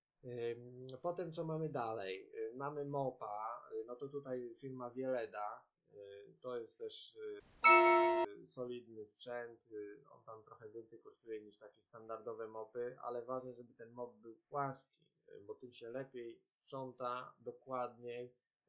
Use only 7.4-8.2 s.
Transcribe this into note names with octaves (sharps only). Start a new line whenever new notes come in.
F4 E5 A#5 E6 C#7